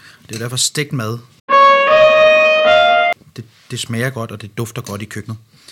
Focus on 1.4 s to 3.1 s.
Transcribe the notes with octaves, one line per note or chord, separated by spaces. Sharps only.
C#5
D#5
F5